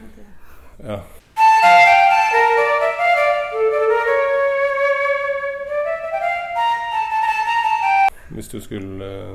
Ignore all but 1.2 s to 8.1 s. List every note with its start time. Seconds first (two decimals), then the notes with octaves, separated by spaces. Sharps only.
1.37 A5
1.62 F5
1.86 G5
2.10 A5
2.33 A#4
2.57 D5
2.80 E5
2.98 F5
3.17 D5
3.52 A4
3.71 D5
3.80 A4
3.89 A#4
4.07 C#5
5.67 D5
5.85 E5
6.03 E5
6.12 G5
6.21 F5
6.56 A#5
6.92 A5
7.10 A5
7.22 A#5
7.28 A5
7.46 A#5
7.63 A5
7.82 G5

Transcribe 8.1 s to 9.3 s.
hvis du skulle,